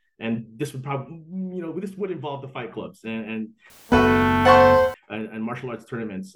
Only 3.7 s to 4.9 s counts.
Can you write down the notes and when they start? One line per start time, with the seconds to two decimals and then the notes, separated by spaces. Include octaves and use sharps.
3.92 F#1 D#2 A3 B3 F#4 A4 B4
4.45 C5 F#5 A5 C#6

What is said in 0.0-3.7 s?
and this would probably you know this would involve the fight clubs and